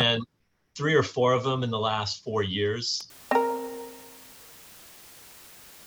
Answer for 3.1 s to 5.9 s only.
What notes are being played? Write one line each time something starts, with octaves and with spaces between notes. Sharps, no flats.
C4 A#4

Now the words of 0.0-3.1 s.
And three or four of them in the last four years.